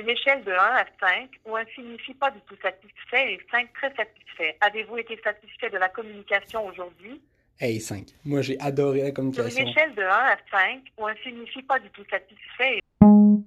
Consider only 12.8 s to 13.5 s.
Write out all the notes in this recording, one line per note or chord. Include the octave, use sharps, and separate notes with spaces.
G#3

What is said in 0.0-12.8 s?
une échelle de 1 à 5, où 1 signifie pas du tout satisfait et 5 très satisfait, avez-vous été satisfait de la communication aujourd'hui? Hey, 5. Moi, j'ai adoré la communication. Sur une échelle de 1 à 5, où 1 signifie pas du tout satisfait